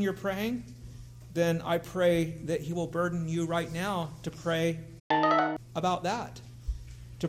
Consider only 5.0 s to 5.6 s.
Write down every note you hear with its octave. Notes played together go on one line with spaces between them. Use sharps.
D#3 A5
D#5
E5
F#5